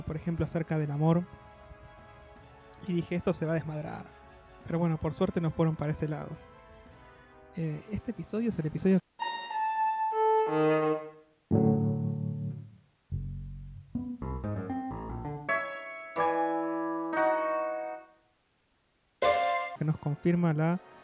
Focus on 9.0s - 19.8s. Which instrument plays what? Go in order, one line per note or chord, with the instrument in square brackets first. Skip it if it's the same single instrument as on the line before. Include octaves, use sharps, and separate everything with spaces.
[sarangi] A#5
A5
A4
D#3
[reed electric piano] F#2 A2 D3 F#3
[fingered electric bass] F#1
B3
[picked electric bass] C2
G#2
F#2
C4
A1
A#1
D3
[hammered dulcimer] C#5 E5
E3 D5 G#5
D#4 F#4
[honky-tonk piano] C5 D5 [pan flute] F5